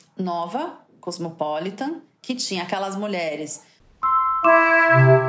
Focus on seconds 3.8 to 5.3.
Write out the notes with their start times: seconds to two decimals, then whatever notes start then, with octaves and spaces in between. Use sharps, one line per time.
4.03 C6 E6
4.44 E4 E5 C6 D6 E7
4.92 C3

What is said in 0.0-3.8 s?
Nova, Cosmopolitan, que tinha aquelas mulheres